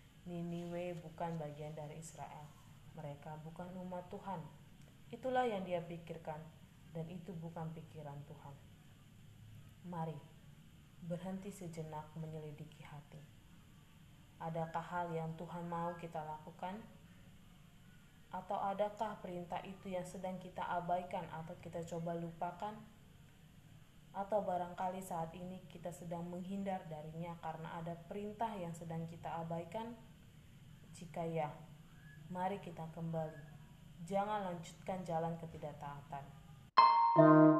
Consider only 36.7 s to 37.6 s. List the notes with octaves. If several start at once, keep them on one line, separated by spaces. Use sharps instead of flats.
A#5 C6 C#6
D#3 F4 E5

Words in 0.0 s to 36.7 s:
Niniwe bukan bagian dari Israel. Mereka bukan umat Tuhan. Itulah yang dia pikirkan dan itu bukan pikiran Tuhan. Mari berhenti sejenak menyelidiki hati. Adakah hal yang Tuhan mau kita lakukan? Atau adakah perintah itu yang sedang kita abaikan atau kita coba lupakan? Atau barangkali saat ini kita sedang menghindar darinya karena ada perintah yang sedang kita abaikan? Jika ya, mari kita kembali. Jangan lanjutkan jalan ketidaktaatan.